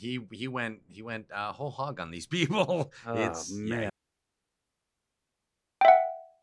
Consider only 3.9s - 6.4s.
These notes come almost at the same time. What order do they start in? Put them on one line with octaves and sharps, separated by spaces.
G5 E5 F#5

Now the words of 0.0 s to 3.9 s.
he, he he went he went uh, whole hog on these people. Oh, it's yeah, man.